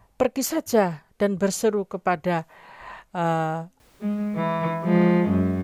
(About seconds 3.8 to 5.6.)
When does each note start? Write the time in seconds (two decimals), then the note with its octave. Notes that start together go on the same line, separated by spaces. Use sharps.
4.01 G#3
4.35 E3
4.84 F3 G#3
5.29 F#2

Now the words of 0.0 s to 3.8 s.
pergi saja dan berseru kepada uh,